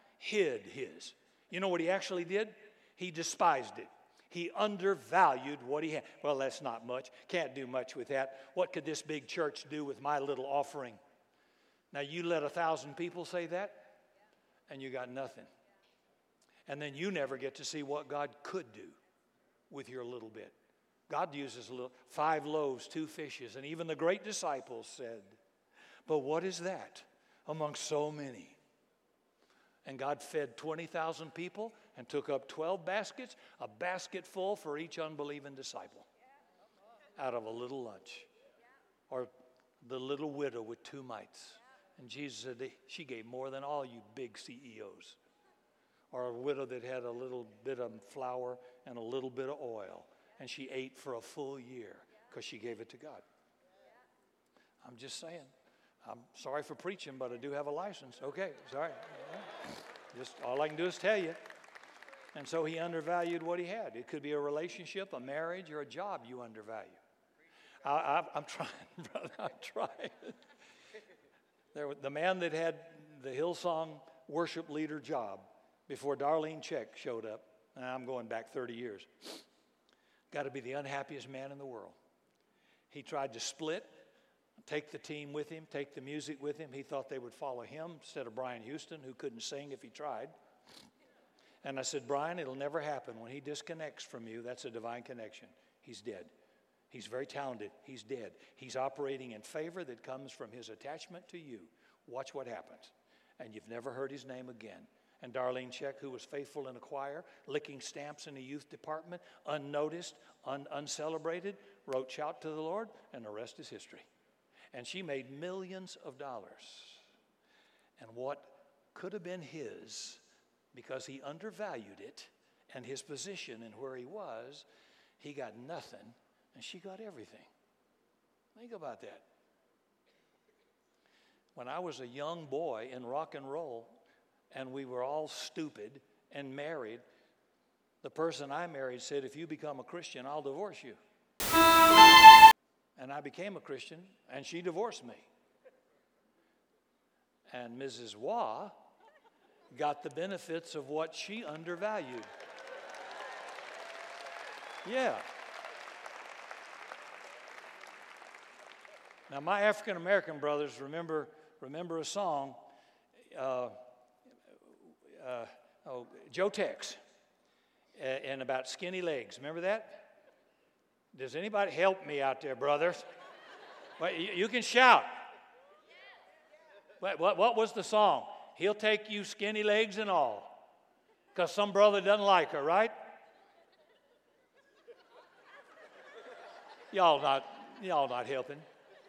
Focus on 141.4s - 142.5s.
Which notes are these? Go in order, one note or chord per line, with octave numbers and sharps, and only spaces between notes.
E4
A5 C6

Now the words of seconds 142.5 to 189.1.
And I became a Christian, and she divorced me. And Mrs. Waugh got the benefits of what she undervalued. Yeah. Now, my African American brothers remember, remember a song, uh, uh, oh, Joe Tex, and about skinny legs. Remember that? Does anybody help me out there, brothers? Well, you, you, can shout. What, what, what was the song? He'll take you skinny legs and all. Because some brother doesn't like her, right? Y'all not, y'all not helping.